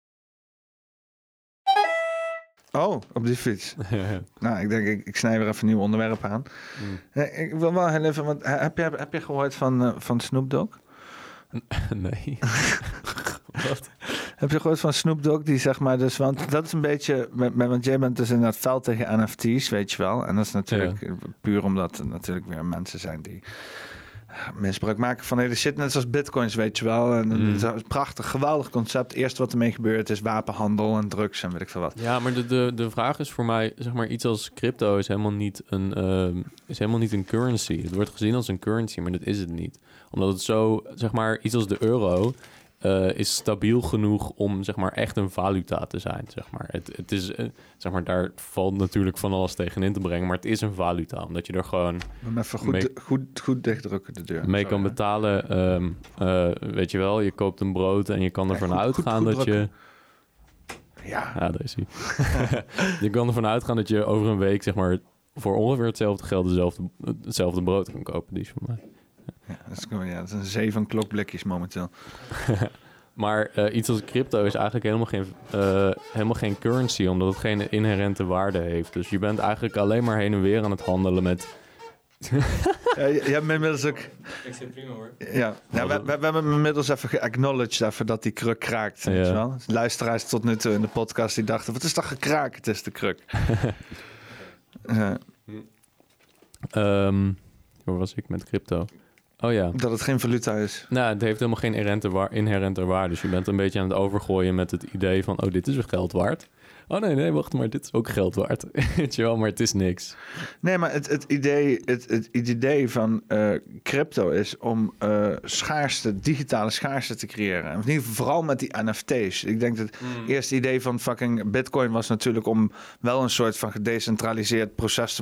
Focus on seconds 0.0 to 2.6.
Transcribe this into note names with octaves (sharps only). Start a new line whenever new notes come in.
G5
G#5
E5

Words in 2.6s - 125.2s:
Oh, op die fiets. Ja, ja. Nou, ik denk, ik, ik snij weer even een nieuw onderwerp aan. Mm. Eh, Ik wil wel heel even, want eh, heb je, heb je gehoord van, van Snoop Dogg? nee. wat? Heb je gehoord van Snoop Dogg? Die zeg maar dus, want dat is een beetje, want jij bent dus in dat veld tegen NFT's, weet je wel. En dat is natuurlijk puur omdat er natuurlijk weer mensen zijn die misbruik maken van hele shit. Net zoals bitcoins, weet je wel. En Mm. het is een prachtig, geweldig concept. Eerst wat ermee gebeurt is wapenhandel en drugs en weet ik veel wat. Ja, maar de, de, de vraag is voor mij, zeg maar, iets als crypto is helemaal niet een, ehm, is helemaal niet een currency. Het wordt gezien als een currency, maar dat is het niet. Omdat het zo, zeg maar, iets als de euro eh, is stabiel genoeg om, zeg maar, echt een valuta te zijn, zeg maar. Het, het is, eh, zeg maar, daar valt natuurlijk van alles tegenin te brengen, maar het is een valuta, omdat je er gewoon Maar even goed, mee, goed, goed dichtdrukken de deur. mee kan betalen. ehm, eh, weet je wel, je koopt een brood en je kan ervan goed- uitgaan dat je... Ja. Ja, daar is hij. je kan ervan uitgaan dat je over een week, zeg maar, voor ongeveer hetzelfde geld dezelfde, hetzelfde brood kan kopen. Die is van mij. Ja, dat is, ja, dat is een zee van klokblikjes momenteel. Maar eh, iets als crypto is eigenlijk helemaal geen, eh, helemaal geen currency, omdat het geen inherente waarde heeft. Dus je bent eigenlijk alleen maar heen en weer aan het handelen met... Ja, je, je hebt inmiddels ook... Ik zit prima hoor. Ja, ja we, we, we hebben inmiddels even geacknowledged even dat die kruk kraakt. Weet je wel? Luisteraars tot nu toe in de podcast die dachten, wat is dat gekraak? Het is de kruk. Ja, ehm waar was ik met crypto? Oh ja. dat het geen valuta is. Nou, het heeft helemaal geen inherente, waar, inherente waarde. Dus je bent een beetje aan het overgooien met het idee van... oh, dit is weer geld waard. Oh nee, nee, wacht maar, dit is ook geld waard. Weet je wel, maar het is niks. Nee, maar het, het, idee, het, het idee van eh, crypto is om eh, schaarste, digitale schaarste te creëren. En in ieder geval vooral met die NFT's. Ik denk dat het eerste idee van fucking Bitcoin was natuurlijk om wel een soort van gedecentraliseerd proces te